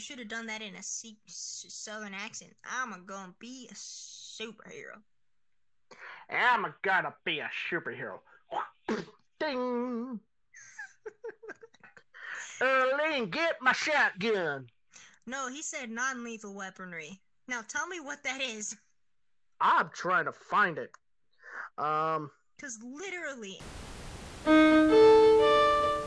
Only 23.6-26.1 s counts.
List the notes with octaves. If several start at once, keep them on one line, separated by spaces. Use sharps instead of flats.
D#4
A4
D5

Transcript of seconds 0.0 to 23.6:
should have done that in a se- southern accent. I'm a gonna be a superhero. I'm a gonna be a superhero. Ding. Erling, get my shotgun. No, he said non-lethal weaponry. Now tell me what that is. I'm trying to find it. Um, Because literally